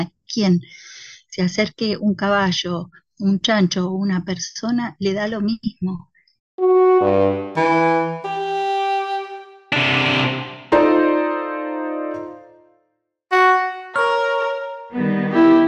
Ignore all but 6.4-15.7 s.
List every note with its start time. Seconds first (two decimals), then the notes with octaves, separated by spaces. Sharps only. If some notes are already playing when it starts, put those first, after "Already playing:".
6.59 F#4
7.01 G2
7.57 E3
8.25 G4
9.73 C3 D4
10.72 D#4 F4 A4 C5 D5 A#5
13.32 F#4
13.96 A#4 C#5 F6
14.92 D#3 G3 B3
15.33 E4 G4